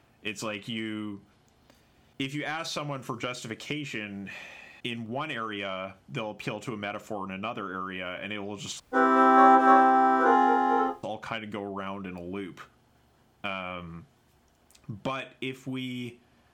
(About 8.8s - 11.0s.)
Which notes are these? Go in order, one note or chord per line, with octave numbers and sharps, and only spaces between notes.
C4 E4 G4 B4
C5
C#5
C4 E4 G4 C5
C#5
C5
B4
C4 F4 G#4 A#4
A#4
A#4
A4
G#4